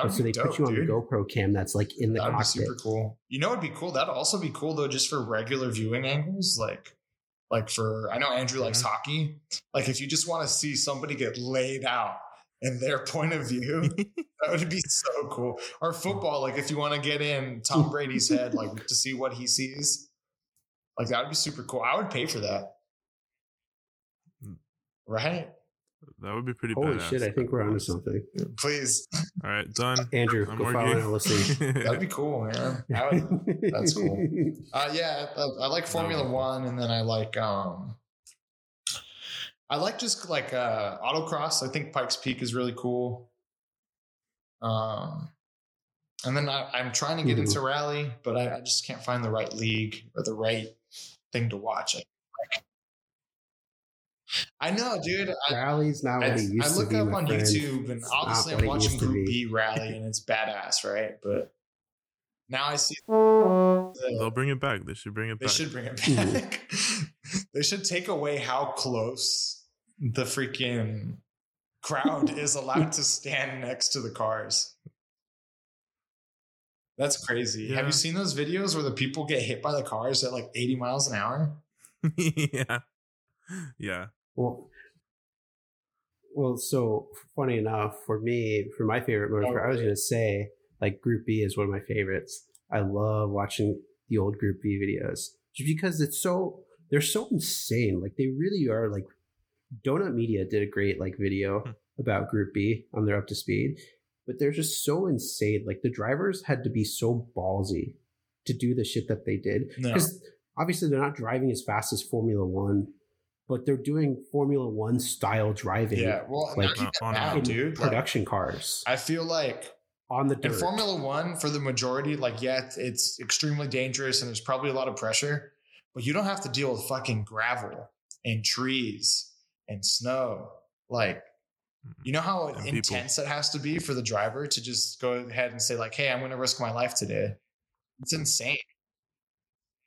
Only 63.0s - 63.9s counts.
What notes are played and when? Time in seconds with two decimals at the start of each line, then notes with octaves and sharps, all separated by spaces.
63.10 A3
63.44 F#3